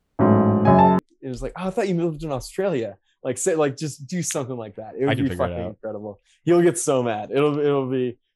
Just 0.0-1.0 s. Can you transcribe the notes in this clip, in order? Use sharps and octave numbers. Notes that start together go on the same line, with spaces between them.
A1 G#2 F#3 A3
F#1 F#2 C#3 G#5
A5